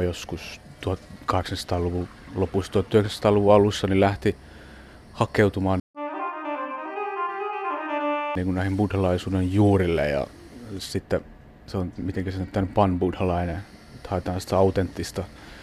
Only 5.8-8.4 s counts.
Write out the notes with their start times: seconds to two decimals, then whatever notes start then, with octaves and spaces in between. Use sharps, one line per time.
5.96 D4
6.08 D#4
6.14 G4
6.19 F4
6.32 D#4
6.44 D4
6.56 C4
6.67 C4
6.77 D#4
6.85 G4
6.95 G#4
7.03 G4
7.16 F4
7.28 G4
7.40 G#4
7.52 G4
7.64 F4
7.70 D4
7.76 D#4
7.88 D4
7.99 D4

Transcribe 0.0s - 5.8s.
joskus 1800-luvun lopussa, 1900-luvun alussa, niin lähti hakeutumaan